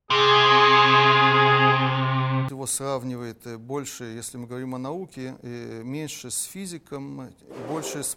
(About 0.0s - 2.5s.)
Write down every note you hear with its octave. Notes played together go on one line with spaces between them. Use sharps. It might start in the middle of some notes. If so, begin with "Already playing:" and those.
C3 G#4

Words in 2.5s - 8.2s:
его сравнивает э, больше, если мы говорим о науке, э, меньше с физиком, больше с